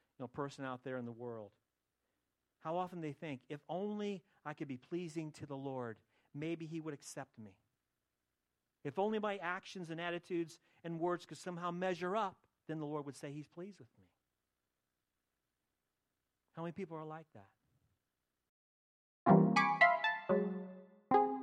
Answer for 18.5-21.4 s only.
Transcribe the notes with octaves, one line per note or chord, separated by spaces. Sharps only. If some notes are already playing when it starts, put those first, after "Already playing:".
E3 G3 A#3 C4 C#4 F4
G#5 B5 C#6 D6
E5 F5 B5 C6
A5
F#3 G#3
C4 G#4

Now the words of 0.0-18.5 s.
you know, person out there in the world, how often they think, if only I could be pleasing to the Lord, maybe he would accept me. If only my actions and attitudes and words could somehow measure up, then the Lord would say he's pleased with me. How many people are like that?